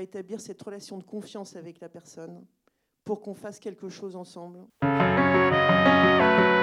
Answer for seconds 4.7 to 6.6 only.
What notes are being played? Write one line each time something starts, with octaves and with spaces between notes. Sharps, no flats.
C#3 A4
F#2
C#4 C#5
F#3
C#3 D#5
F#2
C#4
F#3
A3 B4
F#3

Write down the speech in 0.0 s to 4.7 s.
établir cette relation de confiance avec la personne pour qu'on fasse quelque chose ensemble,